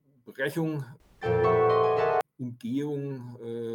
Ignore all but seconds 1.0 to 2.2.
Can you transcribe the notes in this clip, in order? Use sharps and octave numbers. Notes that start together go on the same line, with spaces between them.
F2 A#2 A4 G5 A6
G4 B4 E5 F#5 C#6
D#5 C6 D6
G#5
G#4 A#4 E5 F#5 A5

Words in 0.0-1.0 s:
Brechung,